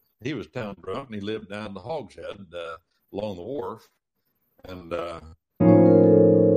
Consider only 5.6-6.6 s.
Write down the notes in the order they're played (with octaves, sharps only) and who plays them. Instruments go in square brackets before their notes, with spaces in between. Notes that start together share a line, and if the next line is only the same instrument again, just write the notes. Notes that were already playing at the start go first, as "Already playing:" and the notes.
Already playing: [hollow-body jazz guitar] A2 F3 A#3 C#4 [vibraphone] D#4 C#5
[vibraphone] C5
A#4
A4